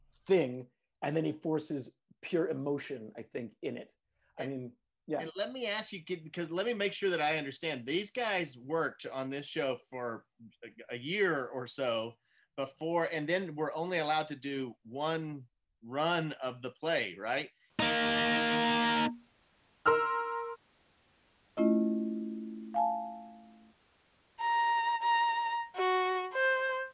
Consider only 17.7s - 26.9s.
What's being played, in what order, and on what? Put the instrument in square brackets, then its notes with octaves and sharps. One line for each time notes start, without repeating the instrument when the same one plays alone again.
[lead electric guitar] A#3 D#4
[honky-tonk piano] A#4 C6 E6 F6
[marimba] A3 C#4 E4 F4 D#5
F5 G#5 A5
[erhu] A#5
A#5
F#4
C5